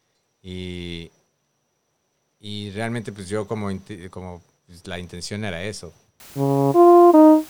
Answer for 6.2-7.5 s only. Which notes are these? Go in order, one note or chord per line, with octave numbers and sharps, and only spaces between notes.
C#3
F4
D#4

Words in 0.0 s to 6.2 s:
Y, y realmente pues yo como, como pues, la intención era eso.